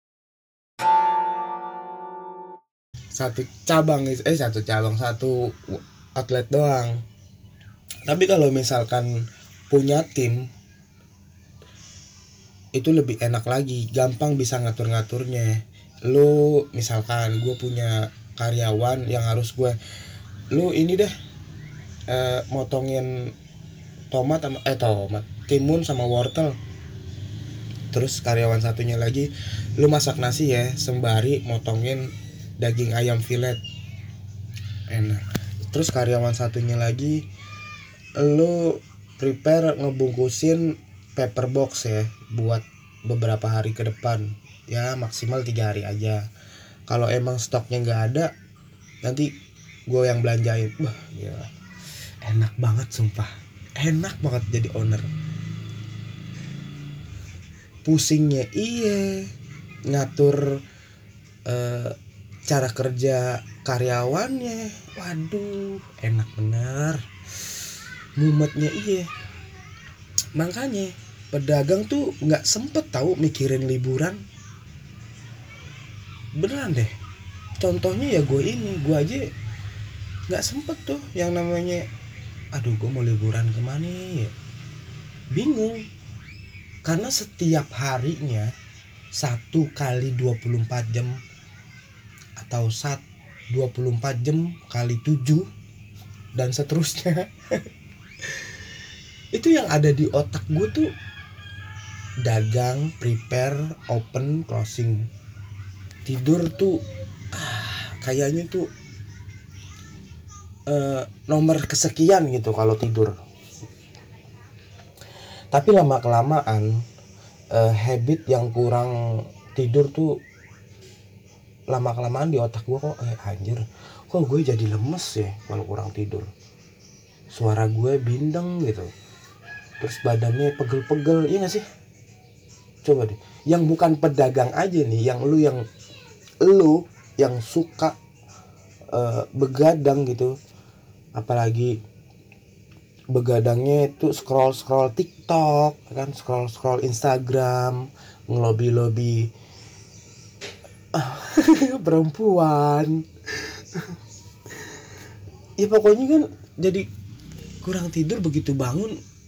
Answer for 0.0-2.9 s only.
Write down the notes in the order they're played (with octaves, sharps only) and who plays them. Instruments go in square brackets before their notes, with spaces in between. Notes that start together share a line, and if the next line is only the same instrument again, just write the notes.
[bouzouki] F3 F#3 A#3 D4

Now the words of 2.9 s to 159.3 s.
Satu cabang eh satu cabang satu outlet doang. Tapi kalau misalkan punya tim itu lebih enak lagi gampang bisa ngatur-ngaturnya. Lu misalkan gue punya karyawan yang harus gue lu ini deh eh, motongin tomat sama eh tomat timun sama wortel. Terus karyawan satunya lagi lu masak nasi ya sembari motongin daging ayam filet enak. Terus karyawan satunya lagi lu prepare ngebungkusin paper box ya buat beberapa hari ke depan. Ya maksimal tiga hari aja. Kalau emang stoknya nggak ada nanti gue yang belanjain. Wah gila. Enak banget sumpah. Enak banget jadi owner. Pusingnya iya. Ngatur uh, cara kerja karyawannya. Waduh enak bener. Mumetnya iya. Makanya pedagang tuh nggak sempet tahu mikirin liburan. Beneran deh. Contohnya ya gue ini gue aja nggak sempet tuh yang namanya aduh gue mau liburan ke mana ya? Bingung. Karena setiap harinya satu kali 24 jam atau sat 24 jam kali 7 dan seterusnya. Itu yang ada di otak gue tuh dagang prepare open closing. Tidur tuh ah, kayaknya tuh uh, nomor kesekian gitu kalau tidur. Tapi lama kelamaan uh, habit yang kurang tidur tuh lama kelamaan di otak gue kok eh anjir kok gue jadi lemes ya kalau kurang tidur? Suara gue bindeng gitu. Terus badannya pegel-pegel iya gak sih coba deh. Yang bukan pedagang aja nih yang lu yang lu yang suka uh, begadang gitu. Apalagi begadangnya itu scroll scroll TikTok kan? Scroll scroll Instagram ngelobi lobi perempuan. Ya pokoknya kan jadi kurang tidur begitu bangun